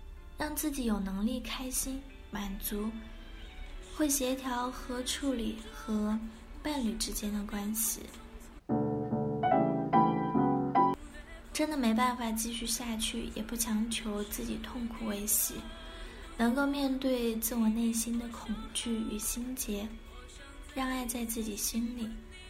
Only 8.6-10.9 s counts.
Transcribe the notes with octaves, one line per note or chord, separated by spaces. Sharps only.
E1 D2 D3
E1 D2 D3
F#5
D2 C#3 E3 G3 E5 G5
D2 C#3 E3 G3 G5 B5
C#2 C#3 F#3 B3
C#3 F#3 G5 B5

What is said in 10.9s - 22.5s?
真的没办法继续下去，也不强求自己痛苦维系，能够面对自我内心的恐惧与心结，让爱在自己心里，